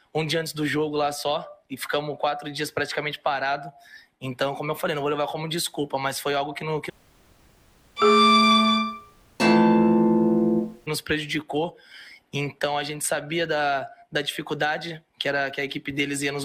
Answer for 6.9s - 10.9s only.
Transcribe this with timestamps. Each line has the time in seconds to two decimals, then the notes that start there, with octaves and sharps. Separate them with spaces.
8.02 A3 G#4 D6
9.40 F2 E3 A3 F4 F5 A5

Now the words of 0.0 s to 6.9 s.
um dia antes do jogo lá só e ficamos quatro dias praticamente parado. Então, como eu falei, não vou levar como desculpa, mas foi algo que, no, que